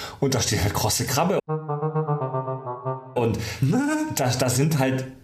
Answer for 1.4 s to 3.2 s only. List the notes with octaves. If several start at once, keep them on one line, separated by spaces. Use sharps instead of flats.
D#3
D3
D#3
D#3
D3
C3
C3
C3
B2
C3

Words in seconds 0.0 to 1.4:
Und da steht halt krosse Krabbe.